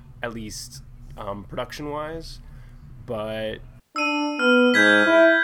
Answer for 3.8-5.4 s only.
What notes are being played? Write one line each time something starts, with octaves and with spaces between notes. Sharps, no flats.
D4 E6 D#7
B3 F6
G#2 G6 G#6 B6
E4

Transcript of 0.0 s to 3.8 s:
at least um, production wise. But